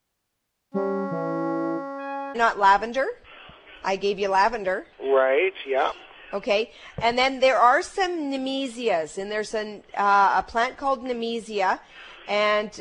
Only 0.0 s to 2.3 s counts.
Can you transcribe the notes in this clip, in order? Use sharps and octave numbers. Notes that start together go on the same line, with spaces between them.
G3 C#4
E3
G#5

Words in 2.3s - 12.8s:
not lavender? I gave you lavender. Right? Yeah. Okay, and then there are some nemesias, and there's an, uh, a plant called nemesia, and